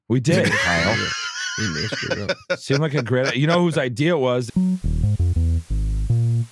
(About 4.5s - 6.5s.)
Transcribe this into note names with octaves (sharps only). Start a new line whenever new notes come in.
F#3
D#1
G#2
F2
E2
G#1
A#2